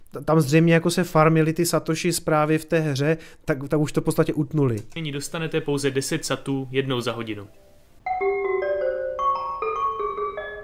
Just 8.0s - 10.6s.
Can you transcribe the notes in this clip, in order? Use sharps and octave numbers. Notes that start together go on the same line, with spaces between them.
F#5
G4
F#4
D5
C5
C#6
A#5
A4
C#6
G#4
G#4
D#5